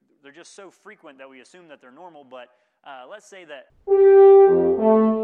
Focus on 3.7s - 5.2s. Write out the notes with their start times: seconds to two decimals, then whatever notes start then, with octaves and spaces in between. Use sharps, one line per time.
3.89 G4
4.48 F2
4.78 A3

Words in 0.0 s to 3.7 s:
they're just so frequent that we assume that they're normal, but uh, let's say that